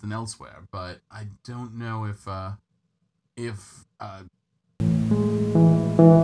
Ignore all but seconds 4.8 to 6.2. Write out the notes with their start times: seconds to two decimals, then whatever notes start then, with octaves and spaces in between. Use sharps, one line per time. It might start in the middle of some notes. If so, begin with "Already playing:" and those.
Already playing: A2 E3
5.11 G#3
5.55 E3
5.99 E3